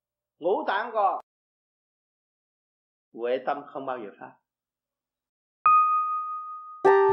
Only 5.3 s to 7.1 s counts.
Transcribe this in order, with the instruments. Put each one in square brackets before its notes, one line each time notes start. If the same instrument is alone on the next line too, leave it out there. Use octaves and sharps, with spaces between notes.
[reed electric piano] D#6
[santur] G4 A5 A#5